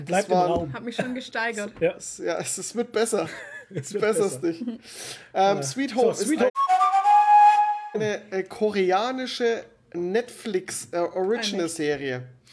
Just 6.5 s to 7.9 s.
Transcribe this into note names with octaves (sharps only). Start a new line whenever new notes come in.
C#6
F#5
D6
G5
G#5